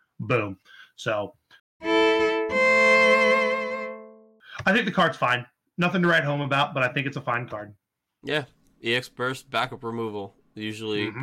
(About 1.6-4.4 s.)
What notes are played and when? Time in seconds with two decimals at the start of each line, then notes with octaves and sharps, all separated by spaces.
1.84 E4 A4
2.53 A3 C5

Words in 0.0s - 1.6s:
boom. So